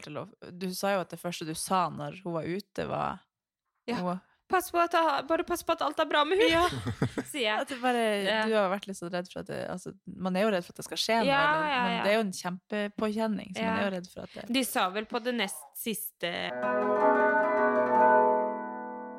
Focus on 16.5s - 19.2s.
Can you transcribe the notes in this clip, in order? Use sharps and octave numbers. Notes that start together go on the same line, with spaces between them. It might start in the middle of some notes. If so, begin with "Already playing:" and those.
Already playing: B2
G#3 B3
G#3 B3
G#3 C#4 D4
B2 D4
D4
G#3 E4
B2 F#4
B2
A4
G#3
B4